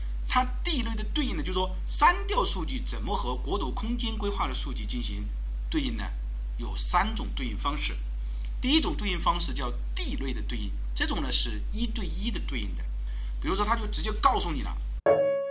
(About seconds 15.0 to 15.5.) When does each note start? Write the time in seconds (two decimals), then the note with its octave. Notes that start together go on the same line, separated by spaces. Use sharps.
15.06 C#5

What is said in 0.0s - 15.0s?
它地类的对应呢，就是说三调数据怎么和国土空间规划的数据进行对应呢？有三种对应方式。第一种对应方式叫地类的对应，这种呢是一对一的对应的。比如说，他就直接告诉你了。